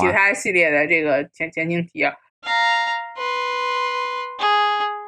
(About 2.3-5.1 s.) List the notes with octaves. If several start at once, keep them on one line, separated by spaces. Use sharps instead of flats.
F5 A#5
B4 C6
G#4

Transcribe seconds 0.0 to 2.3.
其他系列的这个前前情提要，